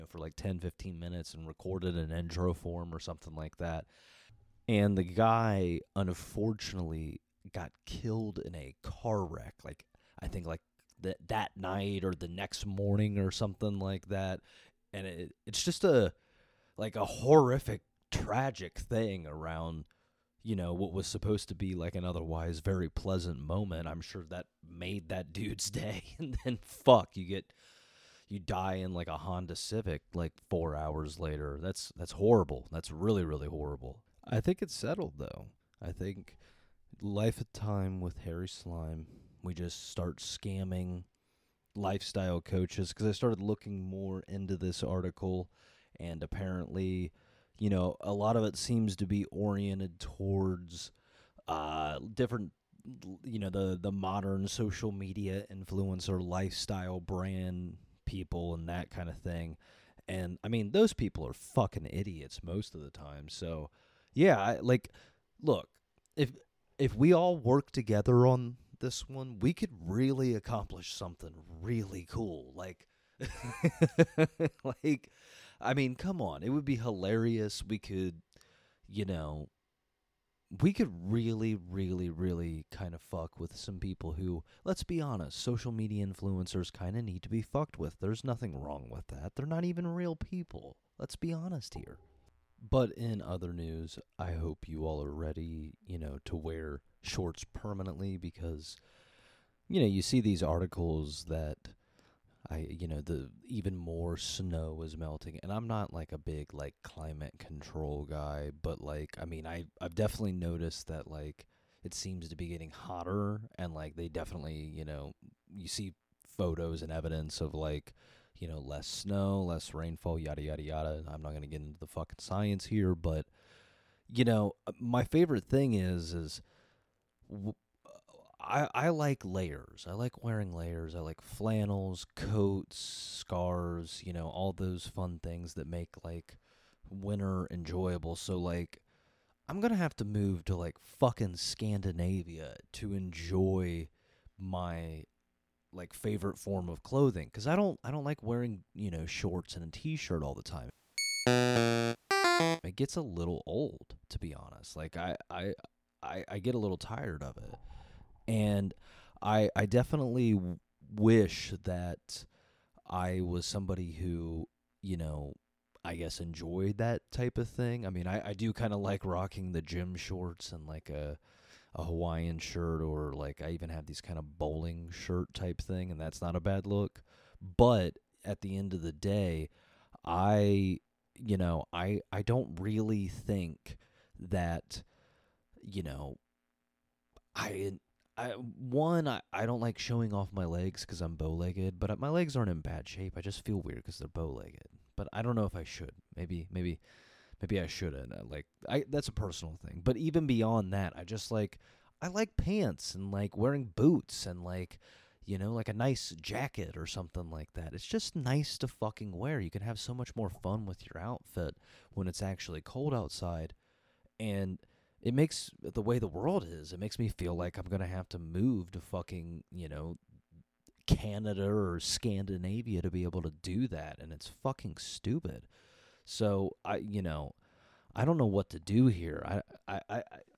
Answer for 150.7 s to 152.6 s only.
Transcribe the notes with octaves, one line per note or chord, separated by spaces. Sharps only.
C#7
B2
A#2
G4
F4
E3